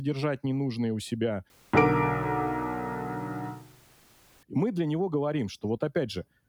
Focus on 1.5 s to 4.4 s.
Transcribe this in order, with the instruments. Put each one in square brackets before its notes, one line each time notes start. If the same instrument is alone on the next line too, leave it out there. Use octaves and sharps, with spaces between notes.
[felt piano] B1 D3 A4 A#4 D6 D7